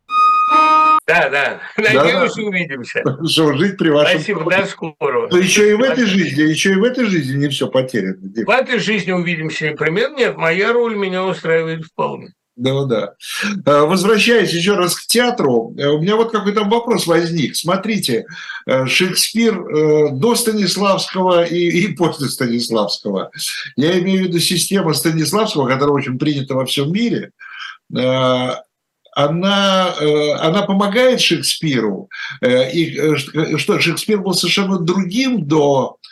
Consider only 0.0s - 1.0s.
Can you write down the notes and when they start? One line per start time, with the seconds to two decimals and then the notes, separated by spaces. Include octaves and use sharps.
0.10 D#6
0.49 D#4 D#6